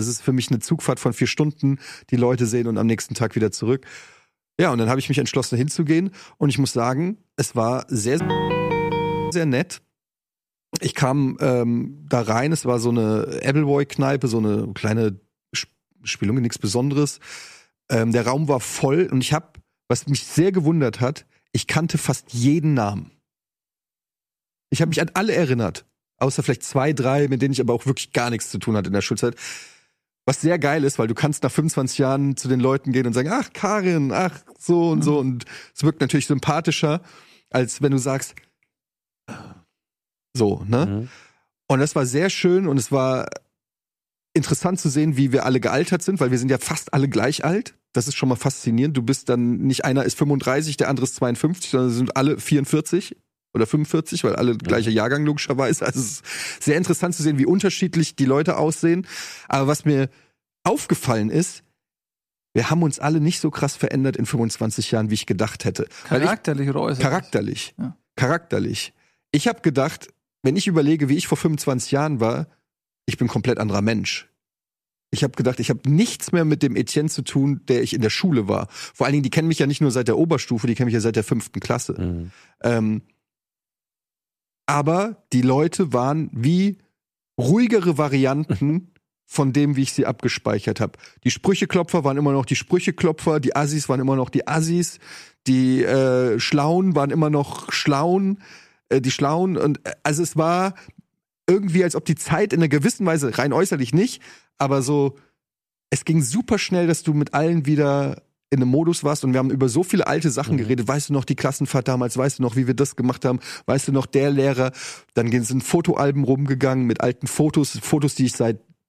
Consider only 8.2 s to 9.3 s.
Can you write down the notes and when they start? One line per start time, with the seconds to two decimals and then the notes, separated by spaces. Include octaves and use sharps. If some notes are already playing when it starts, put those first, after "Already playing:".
Already playing: G#2 D#3 F#3
8.30 A#4
8.50 B4
8.71 A#4
8.92 A#4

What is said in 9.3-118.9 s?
sehr nett. Ich kam ähm, da rein, es war so eine Appleboy-Kneipe, so eine kleine Sp- Spielung, nichts Besonderes. Ähm, der Raum war voll und ich habe, was mich sehr gewundert hat, ich kannte fast jeden Namen. Ich habe mich an alle erinnert, außer vielleicht zwei, drei, mit denen ich aber auch wirklich gar nichts zu tun hatte in der Schulzeit. Was sehr geil ist, weil du kannst nach 25 Jahren zu den Leuten gehen und sagen, ach Karin, ach so und so und es wirkt natürlich sympathischer, als wenn du sagst so, ne? Mhm. Und das war sehr schön und es war interessant zu sehen, wie wir alle gealtert sind, weil wir sind ja fast alle gleich alt. Das ist schon mal faszinierend. Du bist dann nicht einer ist 35, der andere ist 52, sondern sind alle 44 oder 45, weil alle gleicher Jahrgang logischerweise. Also es ist sehr interessant zu sehen, wie unterschiedlich die Leute aussehen. Aber was mir aufgefallen ist, wir haben uns alle nicht so krass verändert in 25 Jahren, wie ich gedacht hätte. Weil ich, Charakterlich oder äußerlich? Charakterlich. Ja. Charakterlich. Ich habe gedacht, wenn ich überlege, wie ich vor 25 Jahren war, ich bin komplett anderer Mensch. Ich habe gedacht, ich habe nichts mehr mit dem Etienne zu tun, der ich in der Schule war. Vor allen Dingen, die kennen mich ja nicht nur seit der Oberstufe, die kennen mich ja seit der fünften Klasse. Mhm. Ähm, aber die Leute waren wie ruhigere Varianten von dem, wie ich sie abgespeichert habe. Die Sprücheklopfer waren immer noch die Sprücheklopfer, die Assis waren immer noch die Assis, die äh, Schlauen waren immer noch Schlauen, äh, die Schlauen und äh, also es war irgendwie, als ob die Zeit in einer gewissen Weise, rein äußerlich nicht, aber so, es ging super schnell, dass du mit allen wieder in einem Modus warst und wir haben über so viele alte Sachen Mhm. geredet. Weißt du noch die Klassenfahrt damals? Weißt du noch, wie wir das gemacht haben? Weißt du noch der Lehrer? Dann sind Fotoalben rumgegangen mit alten Fotos, Fotos, die ich seit